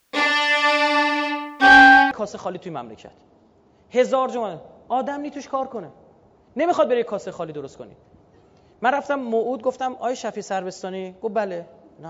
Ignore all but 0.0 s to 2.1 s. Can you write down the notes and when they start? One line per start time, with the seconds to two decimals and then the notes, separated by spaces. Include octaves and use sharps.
0.16 D4
1.62 C#4 G5